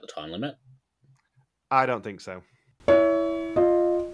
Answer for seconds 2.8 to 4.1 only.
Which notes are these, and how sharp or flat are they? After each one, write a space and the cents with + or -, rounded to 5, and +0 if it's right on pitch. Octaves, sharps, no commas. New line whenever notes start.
E4 +0 C#5 +25 E5 +0
F4 +0 D#5 -25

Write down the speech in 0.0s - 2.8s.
the time limit? I don't think so.